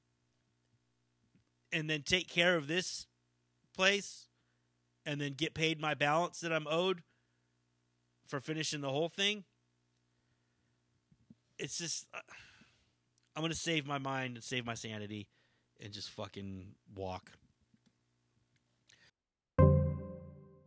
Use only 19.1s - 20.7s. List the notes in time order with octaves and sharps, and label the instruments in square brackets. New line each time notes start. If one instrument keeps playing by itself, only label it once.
[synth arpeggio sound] F2 D3 G3 C5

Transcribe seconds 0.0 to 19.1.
and then take care of this place and then get paid my balance that I'm owed for finishing the whole thing. It's just uh, I'm going to save my mind and save my sanity and just fucking walk.